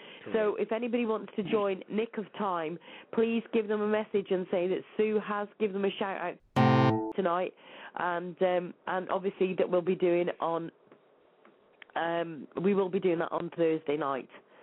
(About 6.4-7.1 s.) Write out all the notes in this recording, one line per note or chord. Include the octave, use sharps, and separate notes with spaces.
A2 C3